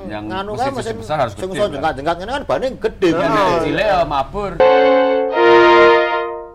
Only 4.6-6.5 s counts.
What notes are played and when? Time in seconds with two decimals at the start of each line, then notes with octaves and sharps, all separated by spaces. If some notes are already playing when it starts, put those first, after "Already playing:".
Already playing: C#4 A4 C5 F#5
5.32 F4 A#4 D#5